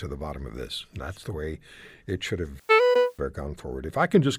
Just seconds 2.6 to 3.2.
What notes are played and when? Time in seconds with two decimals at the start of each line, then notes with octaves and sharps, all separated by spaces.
2.70 A4
2.80 B4
2.95 B4